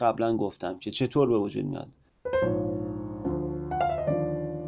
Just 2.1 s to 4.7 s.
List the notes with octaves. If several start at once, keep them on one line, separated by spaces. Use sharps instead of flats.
B4
C5
A#1 G#2 F3 C#5
D2 D3 F3
F#5
F5
E5
D#5
D#2 D3 F3 D5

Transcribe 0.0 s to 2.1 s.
قبلا گفتم که چطور به وجود میاد.